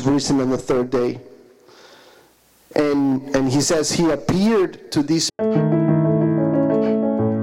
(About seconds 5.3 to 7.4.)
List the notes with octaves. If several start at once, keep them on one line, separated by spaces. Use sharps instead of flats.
A3
D#3
E4
D#3
A3
E4
C#4
C#4
A3
A3
C#4
A2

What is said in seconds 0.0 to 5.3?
risen on the third day. And, and he says he appeared to these